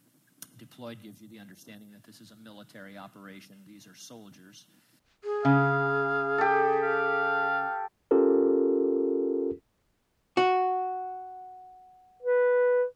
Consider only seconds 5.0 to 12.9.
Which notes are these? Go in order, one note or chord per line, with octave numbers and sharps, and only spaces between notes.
G#4
C#3 F5
G4 A4
F5
C#4 F4 G4 A4 A#4
F#4
B4